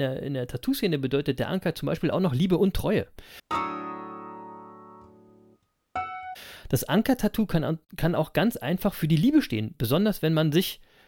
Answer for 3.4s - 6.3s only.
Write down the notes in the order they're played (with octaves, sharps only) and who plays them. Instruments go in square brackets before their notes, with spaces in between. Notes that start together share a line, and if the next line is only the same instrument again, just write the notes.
[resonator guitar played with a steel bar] A2 F#3 D4 [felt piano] A#5 C#6 E6 [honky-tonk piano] D#6
[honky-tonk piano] F#5 [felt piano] E6